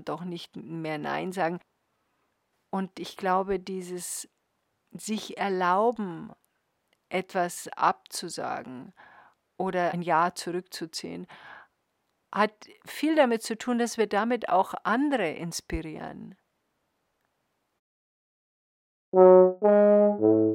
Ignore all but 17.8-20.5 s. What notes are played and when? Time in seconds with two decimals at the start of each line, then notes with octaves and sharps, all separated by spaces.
19.15 F#3
19.63 G#3
20.20 A2